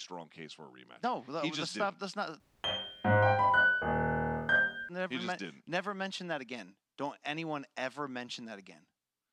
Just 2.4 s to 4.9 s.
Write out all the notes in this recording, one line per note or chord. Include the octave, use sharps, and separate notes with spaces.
G7
G#2
G5
B5
F#6
D#1
G6